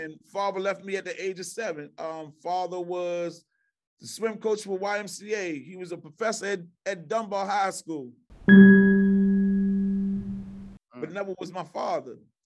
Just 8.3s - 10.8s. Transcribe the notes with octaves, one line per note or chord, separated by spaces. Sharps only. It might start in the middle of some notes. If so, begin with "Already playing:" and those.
G3 G#6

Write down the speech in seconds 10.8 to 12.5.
mm. but never was my father.